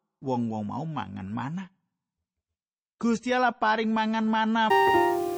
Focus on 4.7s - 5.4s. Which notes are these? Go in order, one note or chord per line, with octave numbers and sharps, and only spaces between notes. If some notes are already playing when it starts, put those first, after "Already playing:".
Already playing: G4 A#5
G4
F4